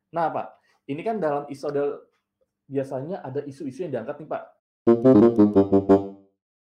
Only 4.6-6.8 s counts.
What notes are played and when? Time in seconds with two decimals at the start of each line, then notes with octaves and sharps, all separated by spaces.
4.87 A#2
5.04 C3
5.14 G#2
5.21 A#2
5.38 G#2
5.55 G2
5.72 G2
5.89 G2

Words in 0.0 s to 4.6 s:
Nah Pak, ini kan dalam Isodel biasanya ada isu-isu yang diangkat nih Pak,